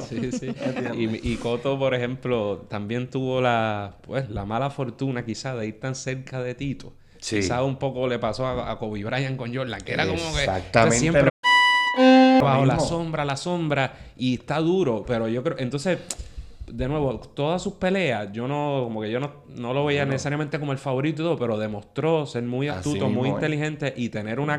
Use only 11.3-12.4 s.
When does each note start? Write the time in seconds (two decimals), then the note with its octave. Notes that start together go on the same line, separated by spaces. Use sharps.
11.44 B5
11.96 C4